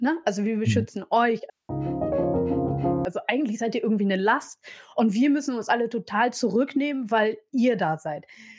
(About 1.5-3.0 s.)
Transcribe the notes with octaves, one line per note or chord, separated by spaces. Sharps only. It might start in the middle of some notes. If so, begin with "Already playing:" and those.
C#2 D#4
C#3 F3
D#2 D#5
C#5
C#3 F3
C#5
F2 A#4
C#3 F3
C#2
C#3 F3